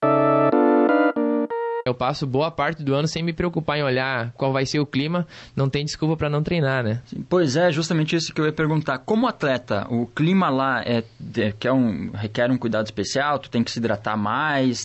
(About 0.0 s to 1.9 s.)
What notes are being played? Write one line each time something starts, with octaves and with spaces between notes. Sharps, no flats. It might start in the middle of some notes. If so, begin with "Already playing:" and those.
C#3 D#4 A4 D5 E5
B3 D4 F4 A4
D4 D#4 B4 F5
A#3 D4
A#4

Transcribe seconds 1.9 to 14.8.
Eu passo boa parte do ano sem me preocupar em olhar qual vai ser o clima, não tem desculpa para não treinar, né? Pois é, justamente isso que eu ia perguntar. Como atleta, o clima lá é, é, quer um, requer um cuidado especial? Tu tem que se hidratar mais?